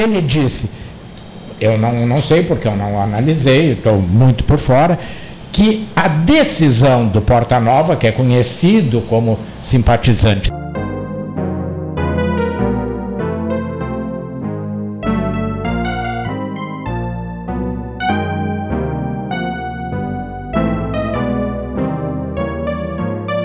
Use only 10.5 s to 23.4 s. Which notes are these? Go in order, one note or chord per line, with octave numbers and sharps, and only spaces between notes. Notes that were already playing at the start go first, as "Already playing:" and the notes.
Already playing: D2 D3 F3 F5
G#1 G2 D#3 G#3 B3 C5
F2 C3 D#3 F#3
E2 C#3 F3 G#3 B4
B4
A#4
B1 A#2 G3 B3
F2 C3 E3 A3 B4
C5
C#2 C3 F3 A3 C4 C5
G#2 D#3 G#3
G1 G2 D3 F#3 A3 E5
E5
A#1 A#2 F3 A#3 F5
F#5
F5
G#2 D#3 G3 C4 B5
C6
A#1 A#2 F3 A5
C2 A#2 F#3 B3
F#5
F#2 D#3 G#3 G5
D2 C3 D#3 G3 A#3
D2 C3 F3 A#3 F#5
G1 F#2 D3 G3 B3
A#1 G#2 E3 A3 C4 E5
D#5
C2 B2 G#3 B3 D5
E2 C3 D#3 G3 C4
D#2 C#3 E3 G3 A#3 C#5
D5
G#2 F3 A#3 C#5
D5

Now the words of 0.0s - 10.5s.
ele disse, eu não, não sei porque eu não analisei, estou muito por fora, que a decisão do Porta Nova, que é conhecido como simpatizante